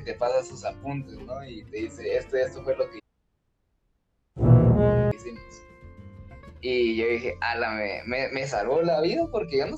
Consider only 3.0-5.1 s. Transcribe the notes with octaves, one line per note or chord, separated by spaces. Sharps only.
A#1 D#2 B2 E3
G#3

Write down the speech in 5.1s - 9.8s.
hicimos. Y yo dije, ala, me, me, me salvó la vida porque yo no